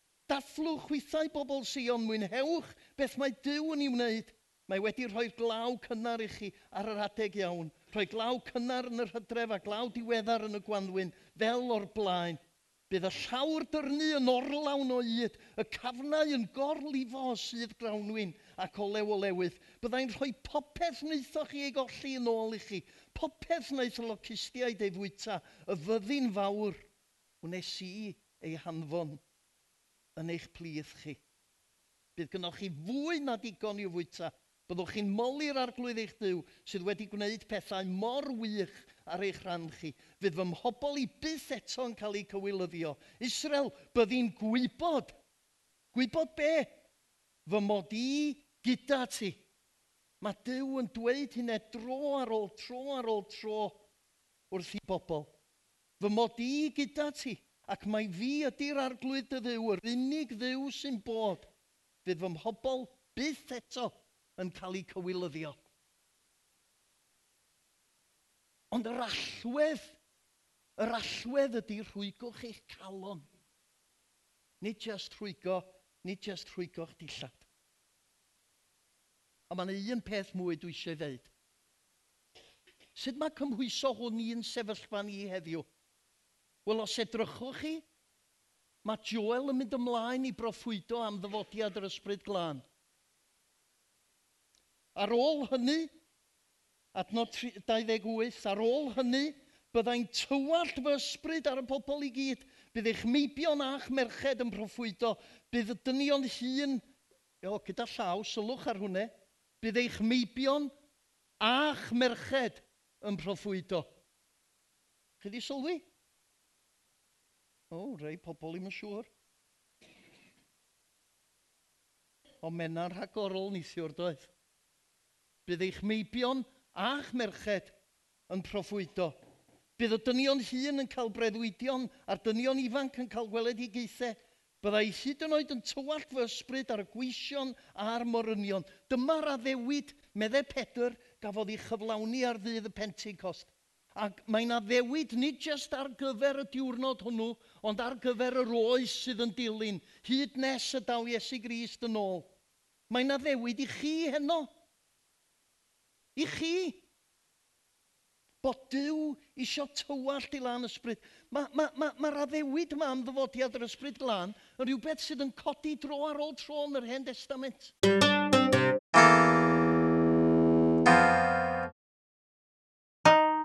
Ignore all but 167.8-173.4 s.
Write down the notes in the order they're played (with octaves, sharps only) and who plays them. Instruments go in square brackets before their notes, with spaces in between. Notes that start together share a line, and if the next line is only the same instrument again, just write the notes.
[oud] G3
D4
C4
C3
[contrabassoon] E2 [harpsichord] E3 A#3 A4
[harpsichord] F2 F3 B3
[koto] D#4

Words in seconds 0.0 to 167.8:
Dathlwch chwythau bobl Sion, mwynhewch beth mae Dyw yn ei wneud. Mae wedi rhoi glaw cynnar i chi ar yr adeg iawn. Rhoi glaw cynnar yn yr hydref a glaw diweddar yn y gwanwyn, fel o'r blaen. Bydd y llawr dyrnu yn orlawn o yd, y cafnau yn gorlifo o sydd grawnwyn ac o lew o lewydd. Byddai'n rhoi popeth wnaethoch chi ei golli yn ôl i chi. Popeth wnaeth y locustiaid ei fwyta, y fyddin fawr, wnes i ei hanfon yn eich plith chi. Bydd gynnwch chi fwy na digon i'w fwyta Byddwch chi'n moli'r arglwydd eich Dyw sydd wedi gwneud pethau mor wych ar eich rhan chi. Fydd fy mhobol i byth eto yn cael ei cywilyddio. Israel, byddi'n gwybod. Gwybod be? Fy mod i gyda ti. Mae Dyw yn dweud hynny dro ar ôl tro ar ôl tro wrth i bobl. Fy mod i gyda ti ac mae fi ydy'r arglwydd y ddiw, yr unig ddiw sy'n bod. Fydd fy mhobol byth eto yn cael ei cywilyddio. Ond yr allwedd, yr allwedd ydy rhwygwch eich calon. Nid just rhwygo, nid just rhwygo'ch dillad. A mae yna un peth mwy dwi eisiau ddeud. Sut mae cymhwyso hwn i'n sefyllfa ni heddiw? Wel, os edrychwch chi, mae Joel yn mynd ymlaen i broffwydo am ddyfodiad yr ysbryd glân. Ar ôl hynny, adnod 28, ar ôl hynny, byddai'n tywallt fy ysbryd ar y pobl i gyd. Bydd eich meibion a'ch merched yn proffwydo. Bydd y dynion hun, o, gyda llaw, sylwch ar hwnna, bydd eich meibion a'ch merched yn proffwydo. Chi di sylwi? O, rei pobl i'm yn siŵr. O, mena'n rhagorol neithiwr doedd. Bydd eich meibion a'ch merched yn proffwydo. Bydd y dynion hun yn cael breddwydion a'r dynion ifanc yn cael gweledigaethau. Bydda hyd yn oed yn tywallt fy ysbryd ar y gweision a'r morynion. Dyma'r addewid, meddai Pedr, gafodd ei chyflawni ar ddydd y Pentecost. Ac mae'n addewid nid jyst ar gyfer y diwrnod hwnnw, ond ar gyfer yr oes sydd yn dilyn, hyd nes y daw Iesu Grist yn ôl. Mae'n addewid i chi heno. I chi. Bod Dyw isio tywallt i lan ysbryd. Mae'r ma, ma, ma, ma addewid yma am ddyfodiad yr ysbryd lan yn rhywbeth sydd yn codi dro ar ôl tro yn yr hen testament.